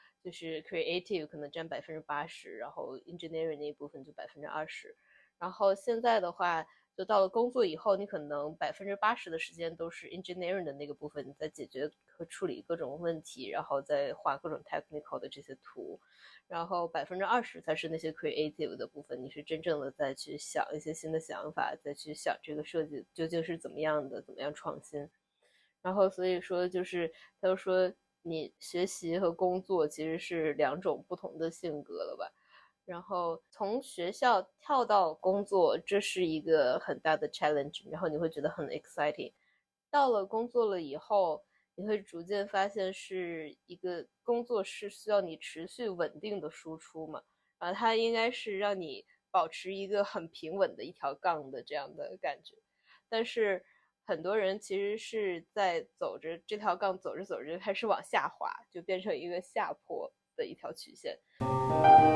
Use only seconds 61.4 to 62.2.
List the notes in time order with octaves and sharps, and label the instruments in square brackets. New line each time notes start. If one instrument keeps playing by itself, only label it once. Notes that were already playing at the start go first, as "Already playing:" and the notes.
[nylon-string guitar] C3
D#3
[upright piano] G5
[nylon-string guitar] D#3